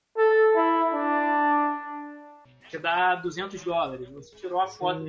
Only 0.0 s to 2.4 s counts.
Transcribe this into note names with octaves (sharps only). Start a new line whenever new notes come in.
A4
E4
D4